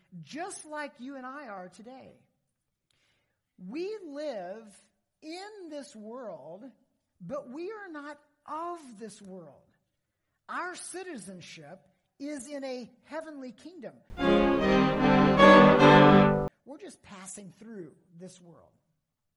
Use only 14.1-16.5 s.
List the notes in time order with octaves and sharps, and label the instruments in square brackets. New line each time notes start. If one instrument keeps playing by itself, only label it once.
[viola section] F3 G#3 C#4 F5
D#3 G3 C4 D#5
D3 G3 C4
D#3 G3 B3 D4 C#5
D3 G3 B3 D4 C5